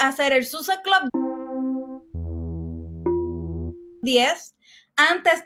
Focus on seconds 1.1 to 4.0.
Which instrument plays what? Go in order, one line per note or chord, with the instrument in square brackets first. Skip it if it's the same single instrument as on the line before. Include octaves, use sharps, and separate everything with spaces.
[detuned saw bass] C4 [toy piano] E4
[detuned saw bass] E2
[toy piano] F4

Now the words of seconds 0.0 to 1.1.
hacer el Success Club